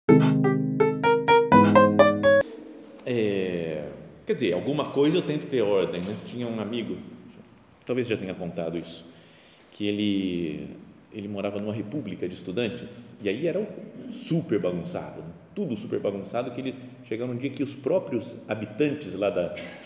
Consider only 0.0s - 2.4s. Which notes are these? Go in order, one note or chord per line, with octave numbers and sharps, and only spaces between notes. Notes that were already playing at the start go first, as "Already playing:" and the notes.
C3 D#3 G#3 C4 D#4 A4
G4
A4
A#4
A#4
G#2 E3 G#3 B3 D#4 B4
C5
D5
C#5